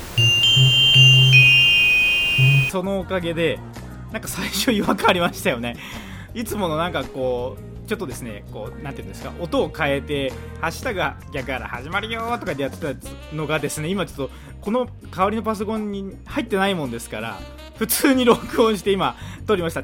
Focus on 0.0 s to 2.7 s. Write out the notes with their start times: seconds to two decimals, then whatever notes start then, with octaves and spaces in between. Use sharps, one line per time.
0.17 A#2 F7
0.43 G7
0.56 C3
0.94 C3 F7
1.33 D#7
2.38 C3
2.48 C#3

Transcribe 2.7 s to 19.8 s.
そのおかげでなんか最初違和感ありましたよね。いつものなんかこうちょっとですねこうなていうんですか音を変えて「ハッシュタグ逆から始まるよ」とかでやってたのがですね今ちょっとこの代わりのパソコンに入ってないもんですから普通に録音して 今撮りました。